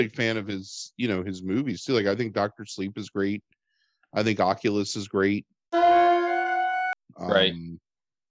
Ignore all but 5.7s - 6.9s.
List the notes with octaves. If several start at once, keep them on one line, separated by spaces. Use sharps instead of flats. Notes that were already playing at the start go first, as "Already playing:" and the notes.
F4 B4
C#5
F5
F#5
F#5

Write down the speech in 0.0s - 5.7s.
a big fan of his, you know, his movies too. Like I think Doctor Sleep is great. I think Oculus is great.